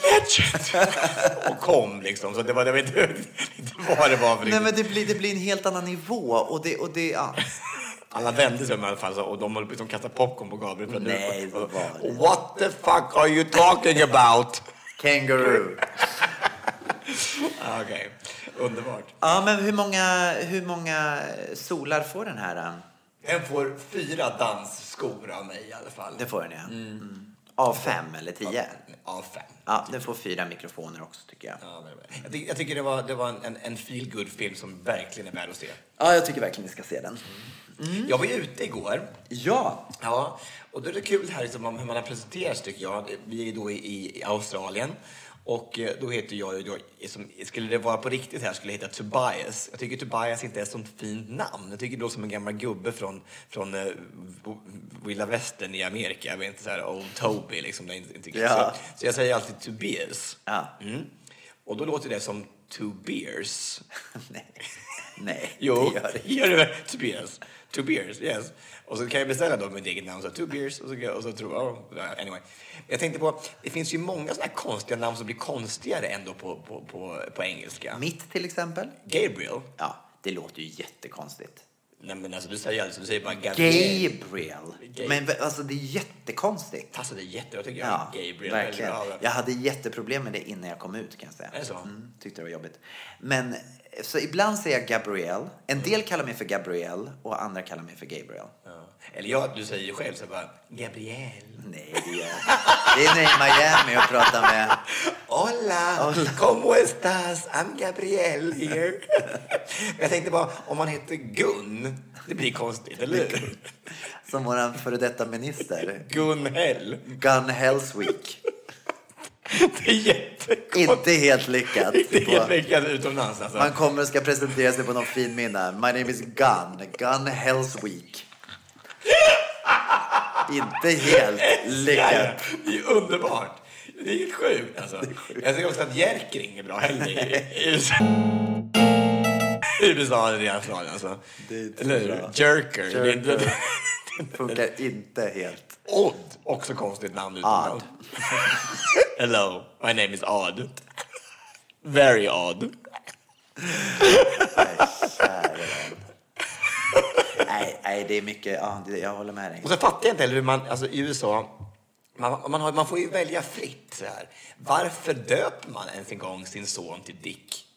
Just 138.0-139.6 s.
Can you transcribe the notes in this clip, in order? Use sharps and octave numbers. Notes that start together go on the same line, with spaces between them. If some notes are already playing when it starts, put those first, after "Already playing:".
Already playing: A2 F3 G#3 F#5
A#2 F3 A3 F5
E5
E5